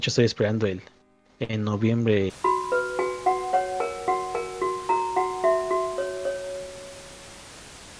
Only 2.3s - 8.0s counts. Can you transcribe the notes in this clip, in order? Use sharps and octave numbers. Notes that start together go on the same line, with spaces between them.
F#4 B5
B4
F#4 G#5
F#4 F#5
C#5 F#5
A#4 G#5
F#4 F#5
A#4 G#5
F#4
F#4 A#5
F#4 F#5
F#4 E5
F#4
C#5
C#5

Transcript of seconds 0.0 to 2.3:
hecho estoy esperando el en noviembre